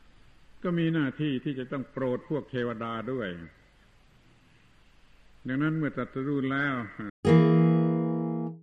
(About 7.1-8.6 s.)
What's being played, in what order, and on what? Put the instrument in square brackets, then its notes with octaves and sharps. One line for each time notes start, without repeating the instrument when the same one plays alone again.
[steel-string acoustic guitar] E3 A#3 G#4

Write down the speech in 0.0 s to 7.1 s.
ก็มีหน้าที่ที่จะต้องโปรดพวกเทวดาด้วยดังนั้นเมื่อตรัสรู้แล้ว